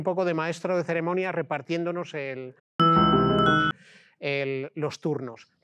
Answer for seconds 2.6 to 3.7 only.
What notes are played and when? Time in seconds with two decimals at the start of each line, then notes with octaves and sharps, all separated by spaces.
2.79 E3 E6
2.96 C#2
3.13 C3
3.30 G#3
3.39 E6
3.46 D#3 F#6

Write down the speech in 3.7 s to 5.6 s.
los turnos.